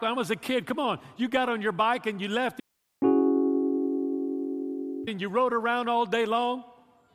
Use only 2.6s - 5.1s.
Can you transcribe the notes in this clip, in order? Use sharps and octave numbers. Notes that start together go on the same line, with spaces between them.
C#4 E4 F#4 G#4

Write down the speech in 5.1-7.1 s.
and you rode around all day long?